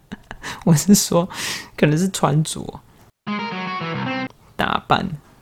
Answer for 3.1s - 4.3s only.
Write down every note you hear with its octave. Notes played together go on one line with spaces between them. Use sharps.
G#3
A#4
F#3
F#4
E3
C2
C4